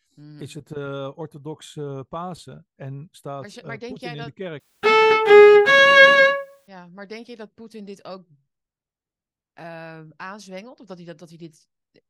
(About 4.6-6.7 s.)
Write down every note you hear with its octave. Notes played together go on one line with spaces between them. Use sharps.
A4
G#4
C#5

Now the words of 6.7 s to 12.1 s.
Ja, maar denk je dat Poetin dit ook aanzwengelt? Of dat hij, dat, dat hij dit...